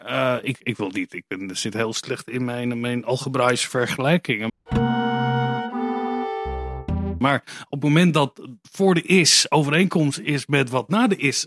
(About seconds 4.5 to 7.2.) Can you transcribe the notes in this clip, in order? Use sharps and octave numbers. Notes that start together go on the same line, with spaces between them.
C3 A3 A#3 A#4 F#5
B3 G4 A4
C2
E2 G3